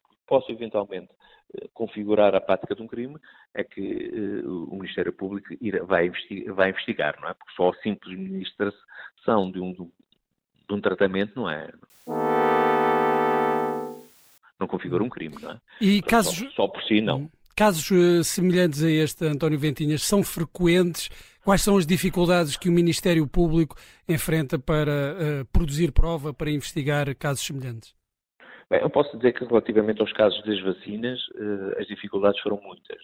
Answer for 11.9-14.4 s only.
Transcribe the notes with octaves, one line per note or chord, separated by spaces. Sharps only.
D#3 A#3 B3 G4 A4